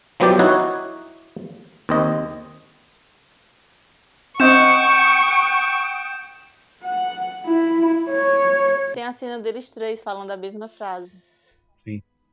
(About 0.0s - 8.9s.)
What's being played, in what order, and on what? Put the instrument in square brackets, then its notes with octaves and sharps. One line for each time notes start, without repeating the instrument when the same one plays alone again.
[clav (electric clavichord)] F3 F#3 B3 E4 G4 D5
D#4 E4 F#4 C#5
D#2 C4 D#5
[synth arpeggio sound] C4 D#5 [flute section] F#5 G5 D#6 [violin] C#6 [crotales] G6 E7
[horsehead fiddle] F#5
E4
C#5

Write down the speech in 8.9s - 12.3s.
tem a cena deles três falando a mesma frase. Sim.